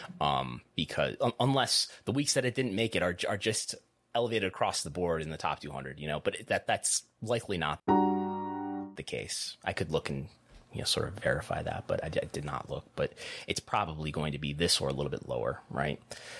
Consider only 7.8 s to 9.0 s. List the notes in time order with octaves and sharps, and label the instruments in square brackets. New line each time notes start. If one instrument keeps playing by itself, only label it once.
[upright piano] G2 G3 F#4 A#5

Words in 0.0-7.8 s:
Um, because um, unless the weeks that it didn't make it are, are just elevated across the board in the top 200, you know, but that, that's likely not